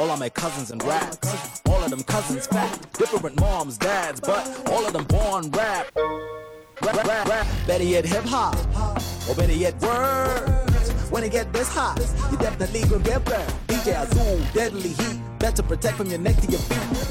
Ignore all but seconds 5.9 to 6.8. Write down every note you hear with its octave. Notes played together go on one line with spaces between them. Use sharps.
A1 D#4 A#4 C#6 A6